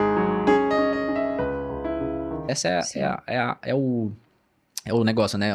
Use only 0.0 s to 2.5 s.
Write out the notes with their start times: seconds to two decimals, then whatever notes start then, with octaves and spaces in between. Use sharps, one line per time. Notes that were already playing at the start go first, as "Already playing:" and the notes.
Already playing: G#1 G#2 G#4
0.16 F#3
0.47 C#4 G#4
0.71 D#5
0.78 C#4
0.93 D#5
1.08 C#4
1.16 E5
1.39 C#2 B4
1.70 C#2
1.84 E4
2.01 C#3
2.31 D#3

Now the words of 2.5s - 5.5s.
Essa é, é, a, é, a, é o, é o negócio, né?